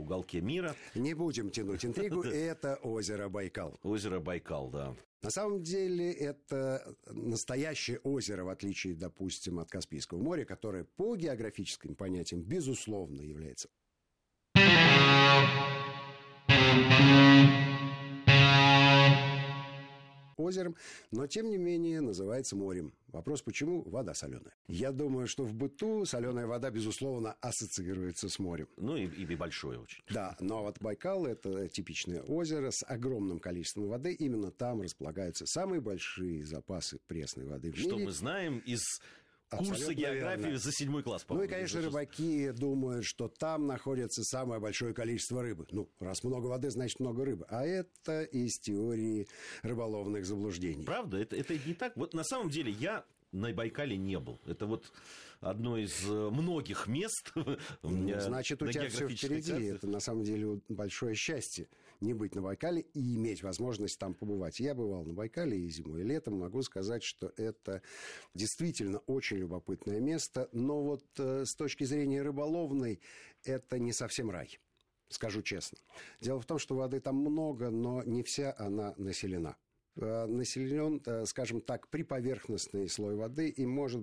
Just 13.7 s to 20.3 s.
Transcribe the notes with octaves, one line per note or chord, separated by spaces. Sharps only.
G3
F3
E3
C#3
C#3
C3
C3
C#3
C#3